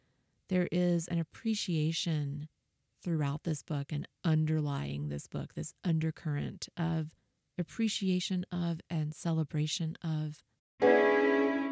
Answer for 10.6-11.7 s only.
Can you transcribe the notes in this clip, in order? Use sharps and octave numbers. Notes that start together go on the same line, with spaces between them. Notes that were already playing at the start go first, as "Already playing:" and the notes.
A#3 C#4 D4 E4 G#4 B4 F#5